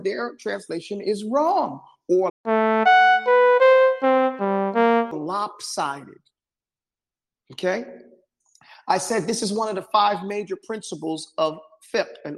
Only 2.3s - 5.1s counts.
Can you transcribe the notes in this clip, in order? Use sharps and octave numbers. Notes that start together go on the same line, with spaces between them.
A3
F#5
B4
C5
C4
G3
A#3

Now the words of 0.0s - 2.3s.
their translation is wrong or